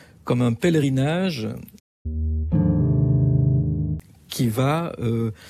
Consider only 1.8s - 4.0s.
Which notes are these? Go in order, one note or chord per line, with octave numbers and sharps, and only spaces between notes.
D#2
D#2 G#2 D3 F3
C3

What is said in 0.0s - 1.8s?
comme un pèlerinage